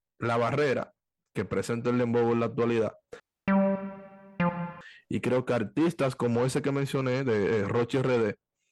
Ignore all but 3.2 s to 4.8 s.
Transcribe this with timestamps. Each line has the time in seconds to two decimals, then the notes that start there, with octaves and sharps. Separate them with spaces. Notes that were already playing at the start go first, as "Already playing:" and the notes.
3.48 G3
4.40 F3